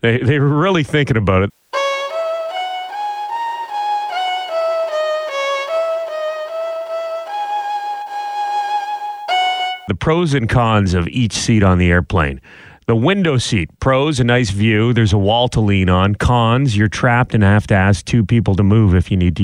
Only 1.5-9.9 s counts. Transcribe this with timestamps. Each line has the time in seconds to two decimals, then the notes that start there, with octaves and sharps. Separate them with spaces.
1.73 C#5
2.13 E5
2.53 F#5
2.93 G#5
3.32 A#5
3.73 G#5
4.12 F#5
4.52 E5
4.91 D#5
5.31 C#5
5.71 E5
6.11 D#5
6.51 E5
6.90 E5
7.30 G#5
8.09 G#5
9.28 F#5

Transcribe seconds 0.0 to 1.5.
They, they were really thinking about it.